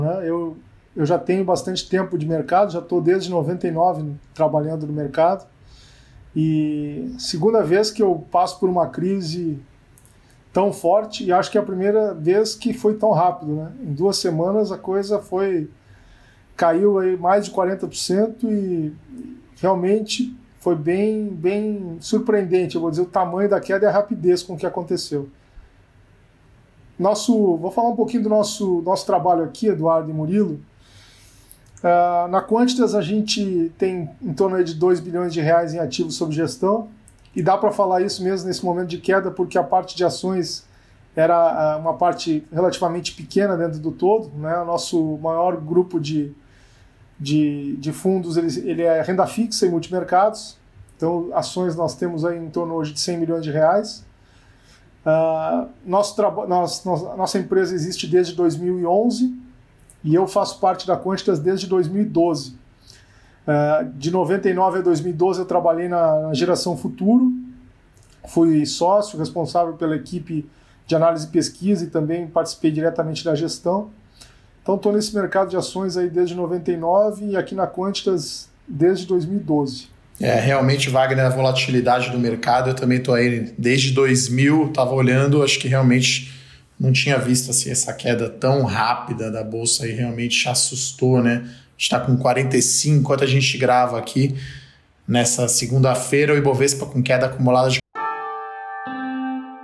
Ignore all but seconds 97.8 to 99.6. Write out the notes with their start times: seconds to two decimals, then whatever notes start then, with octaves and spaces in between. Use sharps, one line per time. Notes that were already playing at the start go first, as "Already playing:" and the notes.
97.95 A4 D5 G5 G#5
98.87 C4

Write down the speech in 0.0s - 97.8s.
né? Eu, eu já tenho bastante tempo de mercado, já estou desde 99 trabalhando no mercado. E segunda vez que eu passo por uma crise tão forte e acho que é a primeira vez que foi tão rápido, né? Em duas semanas a coisa foi caiu aí mais de 40% e realmente foi bem bem surpreendente, eu vou dizer o tamanho da queda e a rapidez com que aconteceu. Nosso, vou falar um pouquinho do nosso nosso trabalho aqui, Eduardo e Murilo. Uh, na Quantitas a gente tem em torno de 2 bilhões de reais em ativos sob gestão e dá para falar isso mesmo nesse momento de queda, porque a parte de ações era ah, uma parte relativamente pequena dentro do todo. Né? O nosso maior grupo de, de, de fundos ele, ele é renda fixa e multimercados. Então, ações nós temos aí em torno hoje de 100 milhões de reais. Uh, nosso nós, nossa empresa existe desde 2011 e eu faço parte da Quantitas desde 2012. Uh, de 99 a 2012 eu trabalhei na, na Geração Futuro, fui sócio responsável pela equipe de análise e pesquisa e também participei diretamente da gestão. Então estou nesse mercado de ações aí desde 99 e aqui na Quantitas desde 2012. É, realmente, Wagner, a volatilidade do mercado, eu também estou aí desde 2000, estava olhando, acho que realmente não tinha visto assim, essa queda tão rápida da bolsa e realmente assustou, né? Está com 45, enquanto a gente grava aqui nessa segunda-feira, o Ibovespa com queda acumulada de